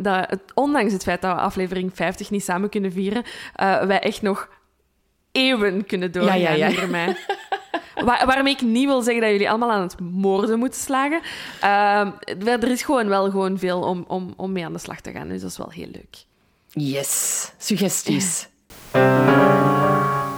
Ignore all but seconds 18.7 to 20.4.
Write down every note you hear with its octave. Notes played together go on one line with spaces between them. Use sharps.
C3 G3 C4
D3
C#3 C#4
G3
D3
G3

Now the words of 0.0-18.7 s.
dat, het, ondanks het feit dat we aflevering 50 niet samen kunnen vieren, uh, wij echt nog eeuwen kunnen doorgaan ja, ja, ja. Waar, waarmee ik niet wil zeggen dat jullie allemaal aan het moorden moeten slagen. Uh, er is gewoon wel gewoon veel om, om, om mee aan de slag te gaan, dus dat is wel heel leuk. Yes, suggesties.